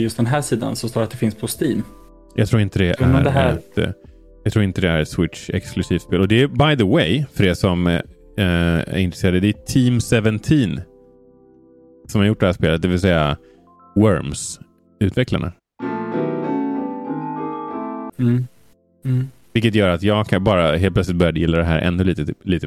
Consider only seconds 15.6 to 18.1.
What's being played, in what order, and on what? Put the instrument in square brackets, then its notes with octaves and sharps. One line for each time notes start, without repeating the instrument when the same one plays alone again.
[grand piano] A#2 F3 A3 [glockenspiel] A5
[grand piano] D#3 F#3 B3 E4 G4
[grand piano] A3 C#4 F#4 [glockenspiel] A5
[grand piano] G3 B3 D4
[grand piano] D#3 G#3 C4 [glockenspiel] G#5
[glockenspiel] A5
[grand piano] A#3 D#4 G#4 [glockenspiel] D6
[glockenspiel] D6
[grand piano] A3 C4 E4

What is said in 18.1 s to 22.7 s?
Mm. Mm. Vilket gör att jag kan bara helt plötsligt börja gilla det här ännu lite, lite